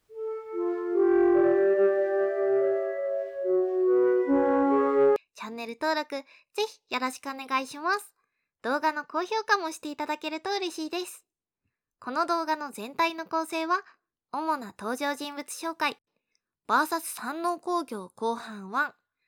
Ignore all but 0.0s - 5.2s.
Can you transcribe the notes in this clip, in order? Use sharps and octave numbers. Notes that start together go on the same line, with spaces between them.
A4
F4
G4
D5
G4
E5
C#5
C#5
F#4
B4
C#4
G#4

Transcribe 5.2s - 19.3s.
チャンネル登録ぜひよろしくお願いします。動画の高評価もしていただけると嬉しいです。この動画の全体の構成は、主な登場人物紹介、VS 山王工業後半1、